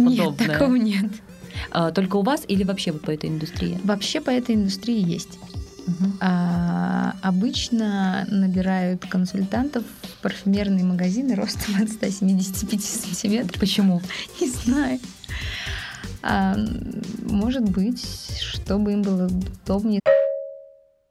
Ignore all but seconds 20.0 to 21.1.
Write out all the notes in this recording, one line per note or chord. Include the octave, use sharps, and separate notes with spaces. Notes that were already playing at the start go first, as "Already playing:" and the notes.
C#5 D#5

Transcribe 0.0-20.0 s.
подобное? Нет, такого нет. А, только у вас или вообще вот по этой индустрии? Вообще по этой индустрии есть. Угу. А, обычно набирают консультантов в парфюмерные магазины ростом от 175 сантиметров. Почему? Не знаю. А, может быть, чтобы им было удобнее